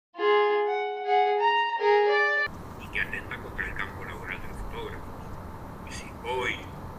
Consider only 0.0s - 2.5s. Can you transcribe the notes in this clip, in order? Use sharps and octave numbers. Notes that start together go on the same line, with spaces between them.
F4 G#4
F#5
G#4 F#5
A#5
G#4 A#4
D5